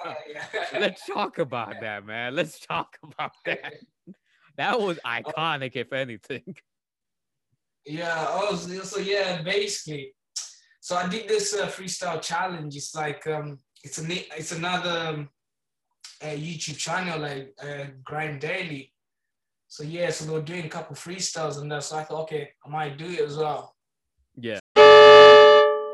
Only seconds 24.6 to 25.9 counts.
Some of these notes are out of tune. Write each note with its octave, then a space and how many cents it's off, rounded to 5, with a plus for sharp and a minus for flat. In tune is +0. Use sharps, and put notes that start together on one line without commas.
A4 -45 D5 +0